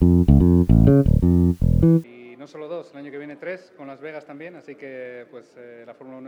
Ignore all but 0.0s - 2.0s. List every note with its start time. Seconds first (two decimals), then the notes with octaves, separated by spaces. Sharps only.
0.02 F2
0.28 C#2
0.40 F2
0.69 A1
0.87 C#3
1.06 D1
1.22 F2
1.62 E1
1.83 E3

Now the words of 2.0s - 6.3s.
y no solo dos, el año que viene tres, con Las Vegas también, así que pues eh, la Fórmula 1